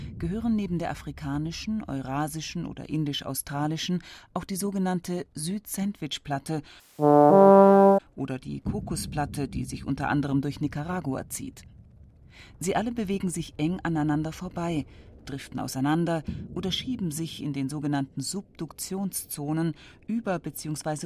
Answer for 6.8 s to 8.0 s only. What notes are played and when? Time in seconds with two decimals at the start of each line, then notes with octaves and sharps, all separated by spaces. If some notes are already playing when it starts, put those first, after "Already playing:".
7.01 D3
7.31 G3